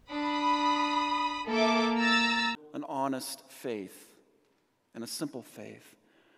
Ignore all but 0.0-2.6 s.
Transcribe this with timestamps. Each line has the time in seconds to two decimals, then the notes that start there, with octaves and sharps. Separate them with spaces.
0.11 D4 B5 D#6
1.48 A#3 A4 E5 D6
1.99 A#5 E6 A6